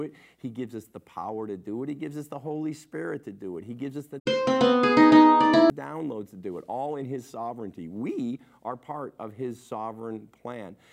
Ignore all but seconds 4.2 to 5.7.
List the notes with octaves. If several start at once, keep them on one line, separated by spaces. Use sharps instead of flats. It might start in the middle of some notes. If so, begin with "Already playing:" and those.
C5
C4
B3
G#4
D#4
D#4
D5
E4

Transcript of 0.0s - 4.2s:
it. He gives us the power to do it. He gives us the Holy Spirit to do it. He gives us the